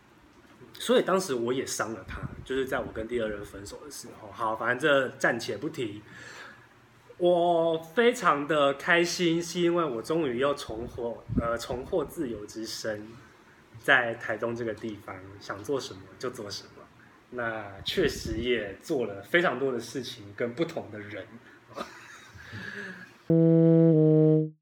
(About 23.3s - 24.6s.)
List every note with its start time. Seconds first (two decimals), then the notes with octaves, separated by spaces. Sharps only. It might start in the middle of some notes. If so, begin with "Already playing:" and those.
Already playing: E3
23.93 D#3